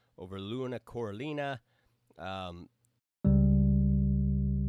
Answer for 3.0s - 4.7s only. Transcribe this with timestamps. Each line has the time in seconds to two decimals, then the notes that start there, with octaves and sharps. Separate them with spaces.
3.25 C#2 C#3 G3